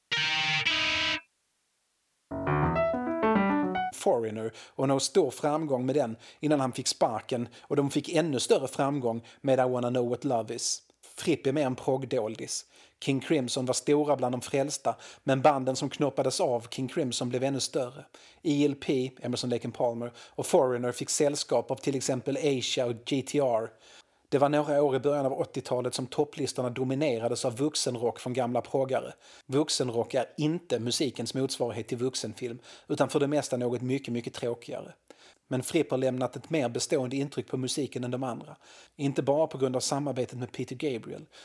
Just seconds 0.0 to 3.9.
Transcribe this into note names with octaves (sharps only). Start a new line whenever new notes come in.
A#4 G5
D#4 E4
F#1
D2
E2
E5
B3
E4
A3
G3
D4
F#3
F#5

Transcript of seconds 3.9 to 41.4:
Foreigner och nå stor framgång med den innan han fick sparken och de fick ännu större framgång med I wanna know what love is. Fripp är mer en proggdoldis. King Crimson var stora bland de frälsta men banden som knoppades av King Crimson blev ännu större. ELP, Emerson Lake Palmer och Foreigner fick sällskap av till exempel Asia och GTR det var några år i början av 80-talet som topplistorna dominerades av vuxenrock från gamla proggare. Vuxenrock är inte musikens motsvarighet till vuxenfilm, utan för det mesta något mycket, mycket tråkigare. Men Fripp har lämnat ett mer bestående intryck på musiken än de andra. Inte bara på grund av samarbetet med Peter Gabriel,